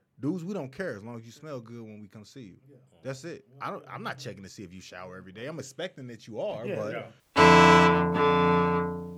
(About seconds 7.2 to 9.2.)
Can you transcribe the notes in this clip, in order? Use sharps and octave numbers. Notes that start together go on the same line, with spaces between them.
F2 D3 E4
F2 D3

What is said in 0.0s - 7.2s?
Dudes, we don't care as long as you smell good when we come see you. That's it. I don't. I'm not checking to see if you shower every day. I'm expecting that you are, Yeah, but yeah.